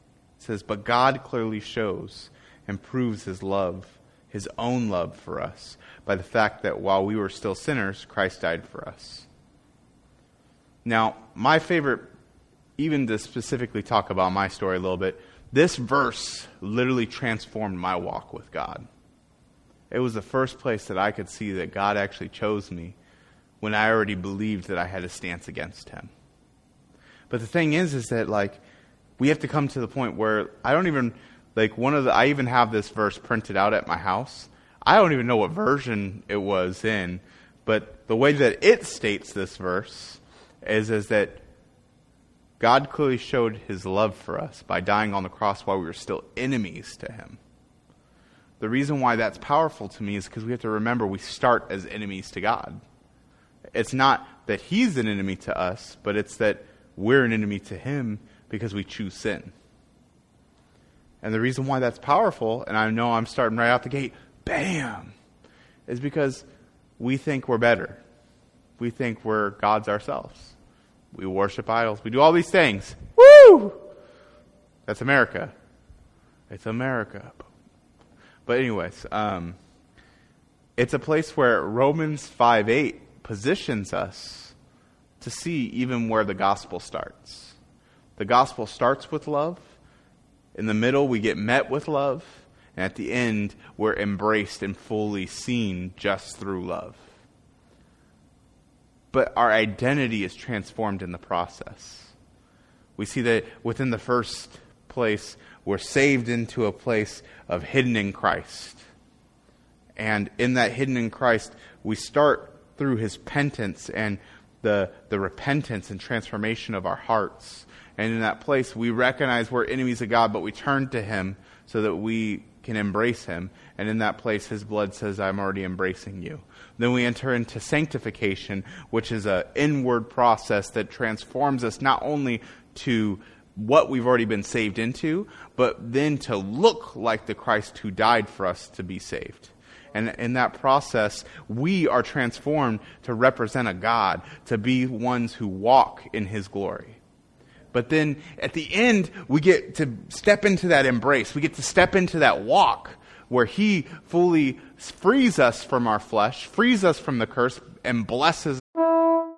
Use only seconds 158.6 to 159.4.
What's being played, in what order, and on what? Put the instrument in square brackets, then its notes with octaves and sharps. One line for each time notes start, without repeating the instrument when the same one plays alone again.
[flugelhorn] E4